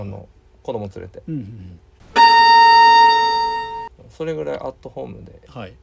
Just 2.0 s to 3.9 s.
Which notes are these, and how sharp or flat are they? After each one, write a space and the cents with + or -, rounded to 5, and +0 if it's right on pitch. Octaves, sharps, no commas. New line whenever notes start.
A4 +0 A#5 -15